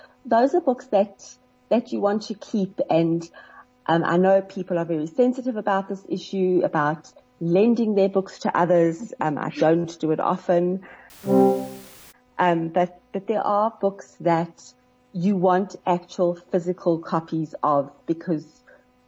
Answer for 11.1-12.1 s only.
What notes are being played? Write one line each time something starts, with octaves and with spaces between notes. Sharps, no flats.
C3 G3 C4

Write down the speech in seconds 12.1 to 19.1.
Um, but, but there are books that you want actual physical copies of because